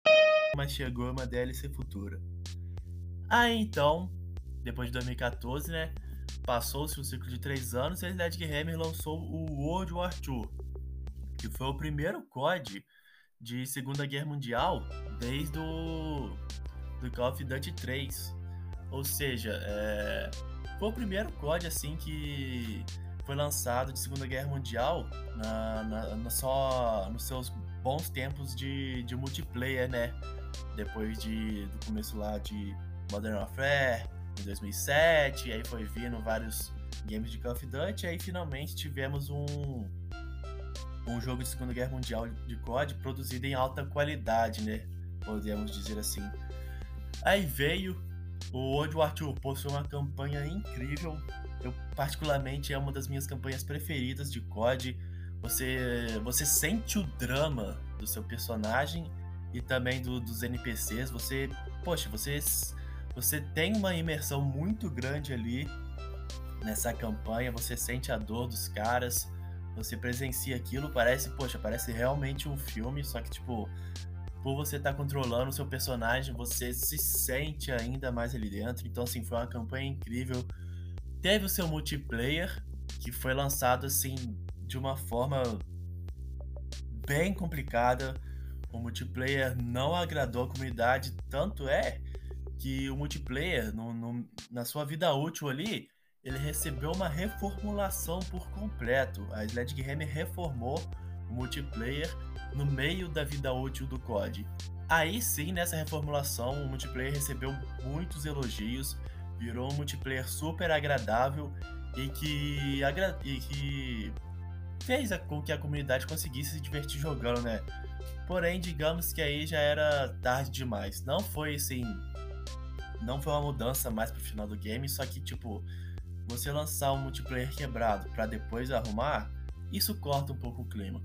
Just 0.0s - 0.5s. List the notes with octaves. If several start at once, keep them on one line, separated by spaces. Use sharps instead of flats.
D#5